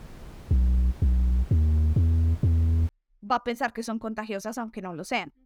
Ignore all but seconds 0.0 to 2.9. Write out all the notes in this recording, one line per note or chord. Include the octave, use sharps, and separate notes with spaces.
B1
B1
D#2
E2
E2